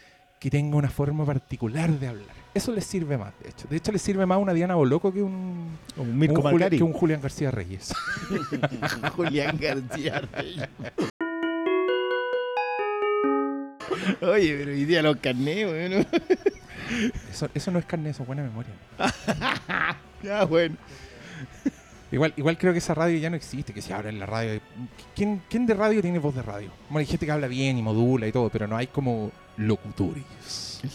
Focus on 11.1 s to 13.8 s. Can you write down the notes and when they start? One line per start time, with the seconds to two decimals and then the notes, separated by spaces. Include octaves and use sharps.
11.21 E4
11.43 E4
11.66 F#4
11.88 B4
12.11 B4
12.33 B4
12.57 G#5
12.79 G#4
13.02 G#4
13.24 C#4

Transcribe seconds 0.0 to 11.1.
que tenga una forma particular de hablar. Eso les sirve más, de hecho. De hecho, les sirve más una Diana Boloco que un, Un Mirko un Juli- Malcari. que un Julián García Reyes. Julián García Reyes.